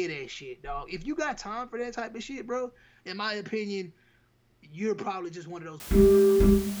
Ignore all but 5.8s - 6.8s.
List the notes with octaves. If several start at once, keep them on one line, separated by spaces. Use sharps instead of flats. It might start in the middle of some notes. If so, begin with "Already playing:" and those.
G#3 G4
G#3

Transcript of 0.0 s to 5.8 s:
of that shit, dog. If you got time for that type of shit, bro, in my opinion, you're probably just one of those